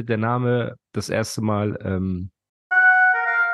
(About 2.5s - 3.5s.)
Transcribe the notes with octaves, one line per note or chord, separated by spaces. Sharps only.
F#5
A#4
F5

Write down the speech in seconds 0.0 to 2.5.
der Name das erste Mal ähm,